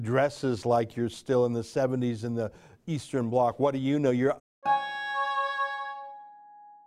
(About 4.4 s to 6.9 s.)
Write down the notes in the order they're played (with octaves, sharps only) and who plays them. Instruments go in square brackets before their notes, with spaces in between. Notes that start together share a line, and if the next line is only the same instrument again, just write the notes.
[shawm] C#5 [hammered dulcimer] G#5